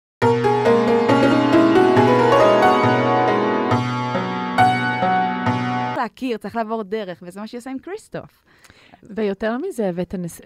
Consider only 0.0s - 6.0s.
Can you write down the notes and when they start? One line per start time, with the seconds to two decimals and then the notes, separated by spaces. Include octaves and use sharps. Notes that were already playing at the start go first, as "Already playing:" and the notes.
0.22 B2 A#4
0.44 G#4
0.65 G#3 A#3
0.88 A#3
1.09 B2 C#4
1.23 C#4
1.31 D#4
1.53 G#3 E4
1.75 F#4
1.96 B2 G#4
2.07 B4
2.19 A#4
2.32 C#5
2.40 G#3 D#5
2.62 F#5
2.83 B2
3.28 G#3
3.71 B2
4.15 F#3
4.58 B2 F#5
5.02 F#3
5.46 B2